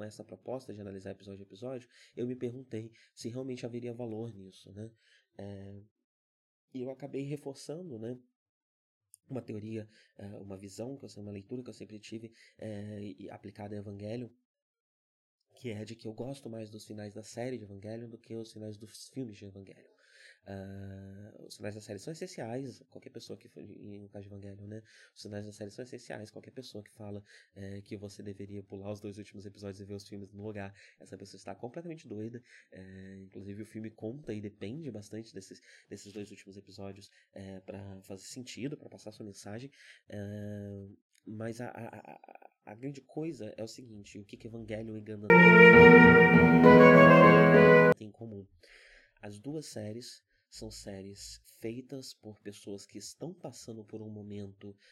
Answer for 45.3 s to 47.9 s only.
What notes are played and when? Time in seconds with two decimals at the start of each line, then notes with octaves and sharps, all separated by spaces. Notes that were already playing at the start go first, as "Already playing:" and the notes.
Already playing: F3 A#4
45.43 A3
45.73 E2
46.03 E2
46.33 E2
46.63 G#3 B4
46.78 C#5
46.93 E3 C#5
47.09 C5
47.24 G#3 C#5
47.54 G#3 B4